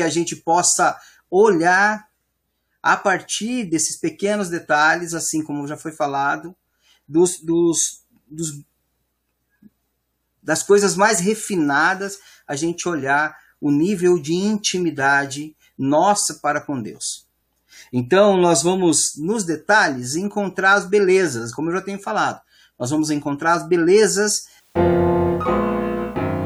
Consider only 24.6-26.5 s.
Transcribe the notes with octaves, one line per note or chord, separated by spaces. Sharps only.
F#1 F2 F3 B3 F4
D#6
A#1 A#2 G#3 B3 C#6
G#1 F#2 D#3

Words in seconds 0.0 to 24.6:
a gente possa olhar a partir desses pequenos detalhes, assim como já foi falado, dos, dos, dos das coisas mais refinadas, a gente olhar o nível de intimidade nossa para com Deus. Então, nós vamos, nos detalhes, encontrar as belezas, como eu já tenho falado. Nós vamos encontrar as belezas